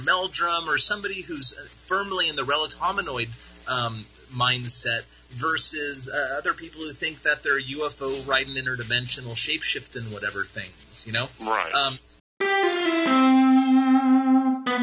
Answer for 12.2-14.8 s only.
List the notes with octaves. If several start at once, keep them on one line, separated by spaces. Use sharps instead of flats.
G4
F4
E4
C4
B3